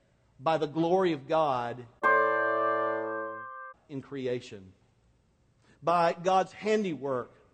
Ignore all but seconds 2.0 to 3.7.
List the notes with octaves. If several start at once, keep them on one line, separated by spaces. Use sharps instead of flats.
A2 C5 D5 D6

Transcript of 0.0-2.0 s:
by the glory of God